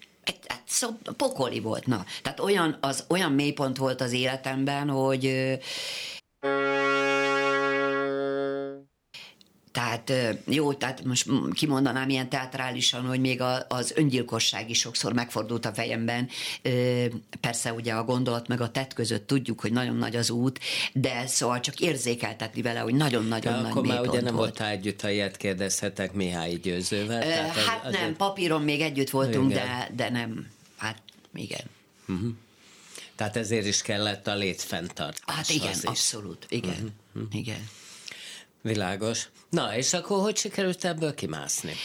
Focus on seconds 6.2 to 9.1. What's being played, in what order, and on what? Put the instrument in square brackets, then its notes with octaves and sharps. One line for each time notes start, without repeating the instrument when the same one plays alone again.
[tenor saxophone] C#3 [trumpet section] C#4